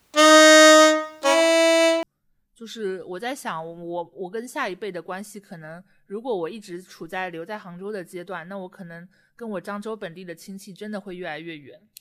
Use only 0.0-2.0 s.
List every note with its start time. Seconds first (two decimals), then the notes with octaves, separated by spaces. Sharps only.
0.17 D#4
1.25 C#4 E4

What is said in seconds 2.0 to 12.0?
就是我在想，我我跟下一辈的关系，可能如果我一直处在留在杭州的阶段，那我可能。跟我漳州本地的亲戚真的会越来越远。